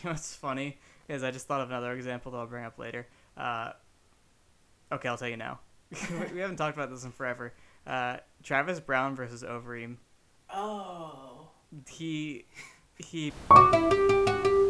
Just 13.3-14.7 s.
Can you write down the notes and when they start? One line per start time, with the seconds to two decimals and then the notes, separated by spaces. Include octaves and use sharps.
13.51 C#6
13.55 F#4 D6
13.73 E4
13.91 G4
14.09 G4
14.27 F#4
14.45 G4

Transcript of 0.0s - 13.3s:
know, what's funny is I just thought of another example that I'll bring up later. Uh, okay, I'll tell you now. we haven't talked about this in forever. Uh, Travis Browne versus Overeem. Oh. He he